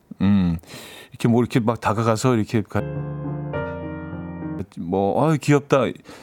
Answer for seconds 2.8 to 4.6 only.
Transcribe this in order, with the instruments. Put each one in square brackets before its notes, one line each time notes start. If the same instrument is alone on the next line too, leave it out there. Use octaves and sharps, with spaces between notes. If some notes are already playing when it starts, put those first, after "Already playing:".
Already playing: [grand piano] D2 D3 F3 G#4 C5
D2
D3 F3
F2 A#4 D5
D#3
F2
D#3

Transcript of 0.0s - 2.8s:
음 이렇게 뭐 이렇게 막 다가가서 이렇게